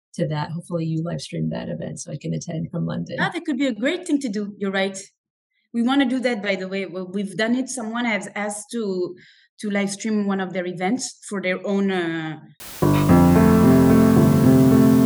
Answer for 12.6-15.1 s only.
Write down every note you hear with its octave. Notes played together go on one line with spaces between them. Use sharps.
G1
F2
A3
C3
A3
G1
C3
A3